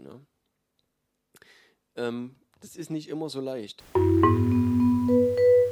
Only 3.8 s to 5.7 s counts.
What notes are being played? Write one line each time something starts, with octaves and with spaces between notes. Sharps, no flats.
F#2 E4
G#2 B3
B3
B3
B4
B4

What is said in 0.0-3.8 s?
Ne? Ähm, das ist nicht immer so leicht.